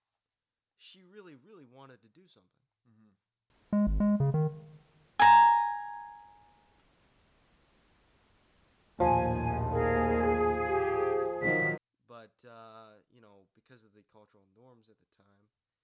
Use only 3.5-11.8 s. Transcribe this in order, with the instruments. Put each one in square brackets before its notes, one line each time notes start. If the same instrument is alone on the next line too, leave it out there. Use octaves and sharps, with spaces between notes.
[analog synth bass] G#3
G#1
G#3
C#3
D#3
[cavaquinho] G#5 A#5
[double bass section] A#1 D#2 A2 [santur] F3 [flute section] G#5
[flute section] G#4 [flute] A#4
[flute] G4
[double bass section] D#3 F3 F#3 [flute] B6